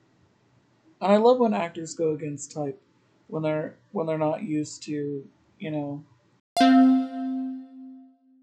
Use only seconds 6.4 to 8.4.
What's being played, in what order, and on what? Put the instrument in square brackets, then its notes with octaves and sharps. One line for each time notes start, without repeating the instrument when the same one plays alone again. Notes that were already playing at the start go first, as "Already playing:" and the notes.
[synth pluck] C4 F5